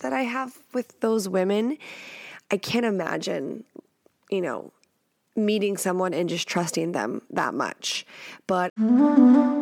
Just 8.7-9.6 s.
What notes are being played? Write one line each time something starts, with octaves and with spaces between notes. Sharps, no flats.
A3
B3
D4
B3
D4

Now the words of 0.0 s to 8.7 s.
that I have with those women. I can't imagine you know meeting someone and just trusting them that much. But